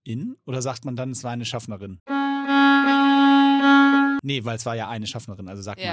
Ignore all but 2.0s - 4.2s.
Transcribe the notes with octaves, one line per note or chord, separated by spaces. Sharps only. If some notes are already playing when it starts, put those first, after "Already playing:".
C#4
C#4
C#4
C#4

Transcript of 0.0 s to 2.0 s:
oder sagt man dann, es war eine Schaffnerin?